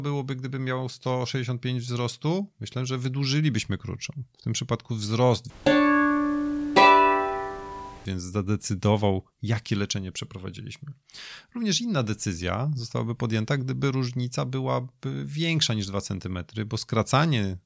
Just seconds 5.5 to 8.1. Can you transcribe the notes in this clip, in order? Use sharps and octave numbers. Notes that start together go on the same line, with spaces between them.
D4 C#5
G4 B4 D5 E5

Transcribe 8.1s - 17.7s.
więc zadecydował, jakie leczenie przeprowadziliśmy. Również inna decyzja zostałaby podjęta, gdyby różnica byłaby większa niż 2 cm, bo skracanie